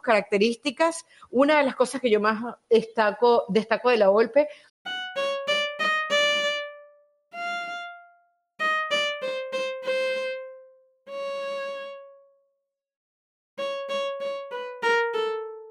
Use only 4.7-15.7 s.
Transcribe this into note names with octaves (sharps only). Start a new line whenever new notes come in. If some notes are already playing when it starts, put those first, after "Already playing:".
F#5
C#5
D5
D#5
D5
F5
D#5
D5
C5
C5
C5
C#5
C#5
C#5
C#5
B4
A#4
A4